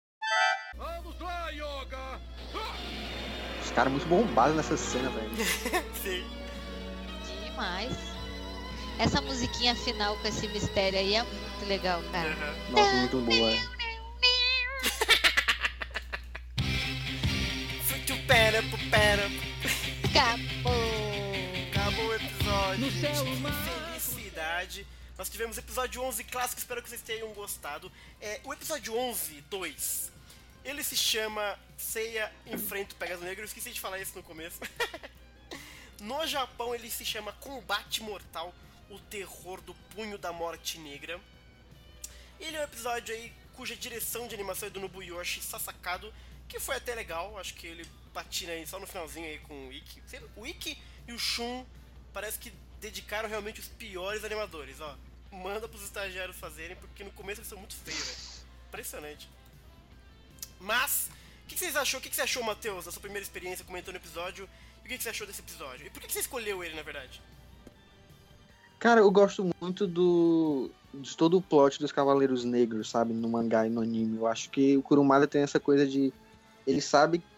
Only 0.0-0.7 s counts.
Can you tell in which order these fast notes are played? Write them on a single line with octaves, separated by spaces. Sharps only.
A5 G6 E5 F#5 G5